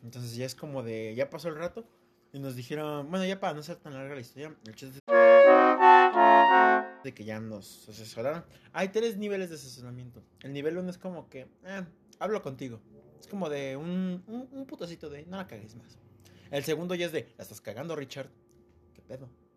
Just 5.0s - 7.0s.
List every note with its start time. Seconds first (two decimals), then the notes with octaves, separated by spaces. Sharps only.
5.10 A#3 F4 C#5
5.44 C4 D#4 F#4
5.79 C4 F#4 A5
6.15 A3 C#4 F4 A#5
6.49 A3 C4 F#4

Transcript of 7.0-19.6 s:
de que ya nos asesoraron. Hay tres niveles de asesoramiento. El nivel uno es como que, eh, hablo contigo. Es como de un, un, un putacito de, no la cagues más. El segundo ya es de, la estás cagando, Richard. ¿Qué pedo?